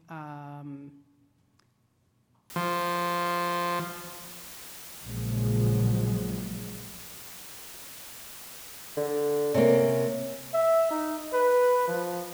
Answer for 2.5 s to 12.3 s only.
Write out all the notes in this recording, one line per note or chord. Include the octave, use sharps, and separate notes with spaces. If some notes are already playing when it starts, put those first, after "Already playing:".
F3
A#1 A#2 C#3 F3 F#3 G#3
D3
C3 A#3 C#4
E5
D#4
B4
F3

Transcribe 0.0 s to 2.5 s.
Um,